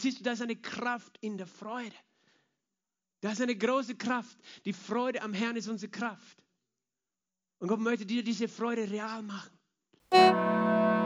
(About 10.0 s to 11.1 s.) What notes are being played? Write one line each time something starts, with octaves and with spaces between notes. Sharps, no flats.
B2 F#3 A3 E4 F#4